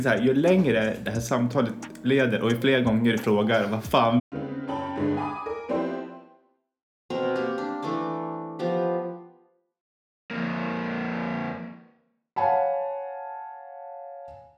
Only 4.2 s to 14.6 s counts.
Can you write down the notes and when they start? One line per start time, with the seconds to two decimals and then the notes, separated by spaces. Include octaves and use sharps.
4.32 C#3 G#3 B3 C4
4.68 F#2 C#5 G5 A5 B5 F#7
4.96 G2 D3 G#3 B3
5.17 G#5 B5 D6 D#6
5.46 A#4
5.68 F3 B3 C4 E4 G4 C5
7.10 B2 C4 A#4
7.36 A#3 G4
7.58 D4
7.82 E3 A3 D4 D6
8.59 F3 B3 G4
10.31 F2 A#3
12.36 C#5 F5 F#5 G#5 A5 B5